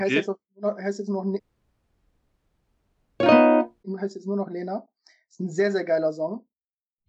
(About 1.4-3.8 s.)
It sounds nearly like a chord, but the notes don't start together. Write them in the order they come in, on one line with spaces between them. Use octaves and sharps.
C#5 F4 D#4 D#5 B3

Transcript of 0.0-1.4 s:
heißt, jetzt noch, heißt, jetzt noch,